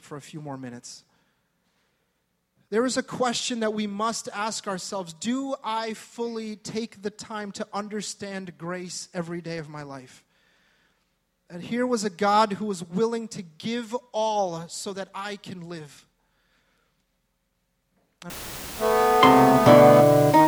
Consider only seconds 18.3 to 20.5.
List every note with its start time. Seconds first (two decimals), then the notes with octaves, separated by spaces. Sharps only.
18.79 A3 B3
19.23 C#2 C3 C6
19.66 B2 D3 E3
20.34 D#3 D#4